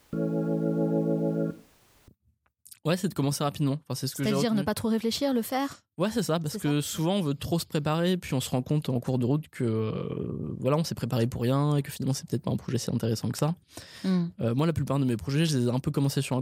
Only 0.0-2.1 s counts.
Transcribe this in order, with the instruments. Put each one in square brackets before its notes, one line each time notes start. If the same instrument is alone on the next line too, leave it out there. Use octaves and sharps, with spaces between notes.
[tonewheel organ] E3 A3 C#4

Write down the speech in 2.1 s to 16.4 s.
ouais, c'est de commencer rapidement. Enfin, c'est ce que C'est-à-dire ne pas trop réfléchir, le faire Ouais, c'est ça, parce que souvent on veut trop se préparer, puis on se rend compte en cours de route que euh, voilà, on s'est préparé pour rien et que finalement c'est peut-être pas un projet si intéressant que ça. Hmm. Euh, moi, la plupart de mes projets, je les ai un peu commencés sur un